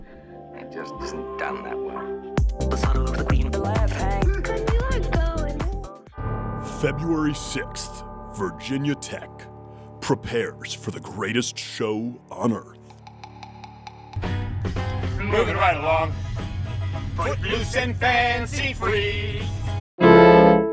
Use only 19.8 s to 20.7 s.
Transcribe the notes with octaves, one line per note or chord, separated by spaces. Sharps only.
C#2 F3 E4 A4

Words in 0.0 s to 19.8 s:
It just isn't done that way. February 6th, Virginia Tech prepares for the greatest show on earth. Moving right along. Footloose and fancy free.